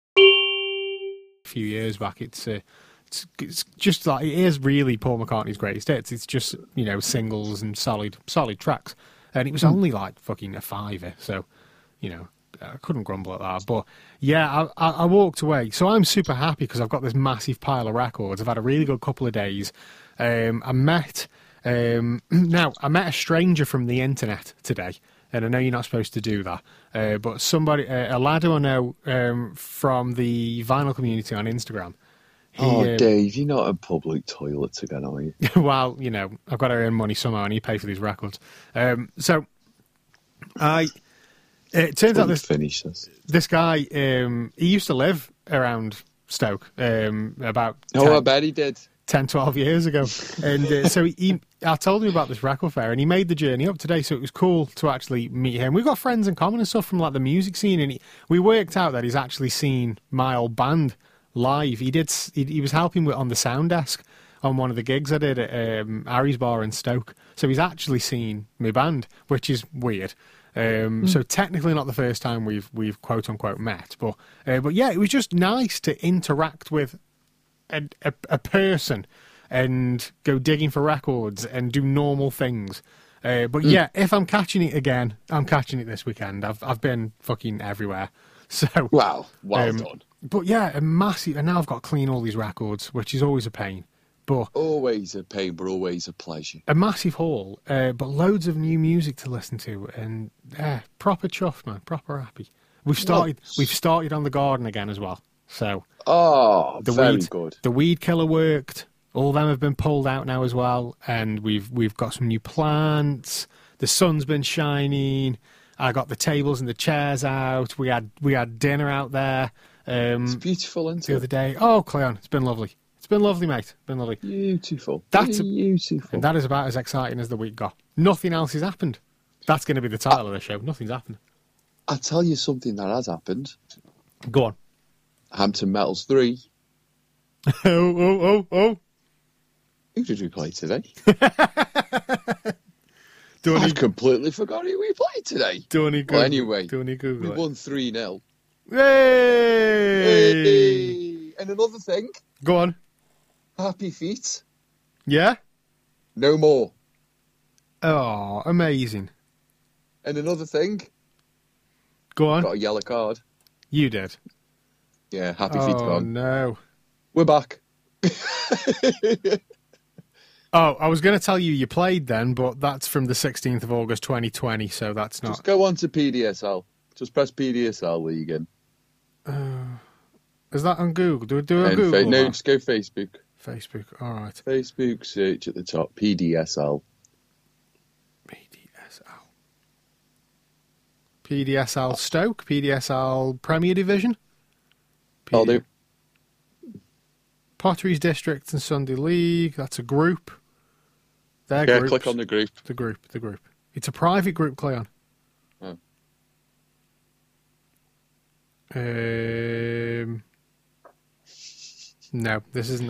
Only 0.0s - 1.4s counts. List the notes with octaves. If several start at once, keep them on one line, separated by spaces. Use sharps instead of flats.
G4 D7 F7 G7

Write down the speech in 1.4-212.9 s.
few years back. It's. Uh, it's, it's just like it is really Paul McCartney's greatest hits. It's just you know singles and solid solid tracks, and it was only like fucking a fiver. So you know I couldn't grumble at that. But yeah, I, I, I walked away. So I'm super happy because I've got this massive pile of records. I've had a really good couple of days. Um, I met um, now I met a stranger from the internet today. And I know you're not supposed to do that, uh, but somebody, uh, a lad who I know um, from the vinyl community on Instagram, he, oh, um, Dave, you're not in public toilets again, are you? well, you know, I've got to earn money somehow, and you pay for these records. Um, so, I it turns out this finish this. this guy um, he used to live around Stoke um, about Oh, 10, I bet he did. 10 12 years ago, and uh, so he, I told him about this record fair, and he made the journey up today. So it was cool to actually meet him. We've got friends in common and stuff from like the music scene, and he, we worked out that he's actually seen my old band live. He did. He, he was helping with on the sound desk on one of the gigs I did at um, Harry's Bar in Stoke. So he's actually seen my band, which is weird. Um, So technically not the first time we've we've quote unquote met, but uh, but yeah, it was just nice to interact with a, a, a person and go digging for records and do normal things. Uh, but yeah, if I'm catching it again, I'm catching it this weekend. I've I've been fucking everywhere. So Wow, well um, done. But yeah, a massive. And now I've got to clean all these records, which is always a pain. But Always a pain, but always a pleasure. a massive haul, uh, but loads of new music to listen to, and uh, proper chuff, man, proper happy. We've started. Well- We've started on the garden again as well. So Oh, the very weed, good. the weed killer worked. All them have been pulled out now as well, and we've we've got some new plants. The sun's been shining. I got the tables and the chairs out. We had we had dinner out there um, It's beautiful, isn't the other day. Oh, Cleon, it's been lovely. It's been lovely, mate. Been lovely. Beautiful. That's beautiful. And that is about as exciting as the week got. Nothing else has happened. That's going to be the title of the show. Nothing's happened. I'll tell you something that has happened. Go on. Hampton Metals 3. oh, oh, oh, oh. Who did we play today? Do any, I've completely forgot who we played today. do any Google, Well, anyway, do any We Google it. won 3 0. Hey! And another thing, Go on. Happy Feet, Yeah? no more. Oh, amazing. And another thing, Go on. got a yellow card. You did. Yeah, Happy Feet Oh, gone. no. We're back. Oh, I was going to tell you you played then, but that's from the 16th of August 2020, so that's not. Just go on to PDSL. Just press PDSL League in. Is that on Google? Do, do a And Google fa- no, just go Facebook. Facebook. All right. Facebook search at the top, PDSL. PDSL. PDSL Stoke, PDSL Premier Division. I'll do. Potteries District and Sunday League. That's a group. They're Yeah, groups. click on the group. the group. The group. It's a private group, Cleon. Um. No, this isn't